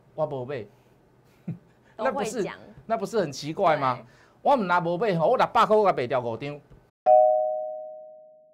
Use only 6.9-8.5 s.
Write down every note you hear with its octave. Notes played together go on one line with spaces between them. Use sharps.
D#5 F#5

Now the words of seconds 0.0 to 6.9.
我不买，都 那不是，那不是很奇怪吗？我唔拿无买吼，我拿八扣我给卖掉五张，